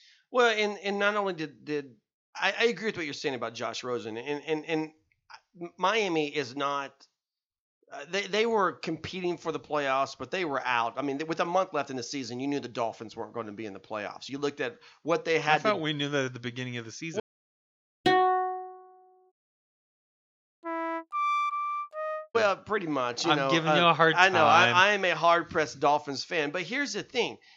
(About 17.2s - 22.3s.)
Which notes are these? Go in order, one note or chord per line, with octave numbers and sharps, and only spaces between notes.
F#4
E4
D6
D6
D#5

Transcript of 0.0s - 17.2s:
Well, and and not only did did I, I agree with what you're saying about Josh Rosen, and and and Miami is not uh, they they were competing for the playoffs, but they were out. I mean, with a month left in the season, you knew the Dolphins weren't going to be in the playoffs. You looked at what they had. I thought to, we knew that at the beginning of the season.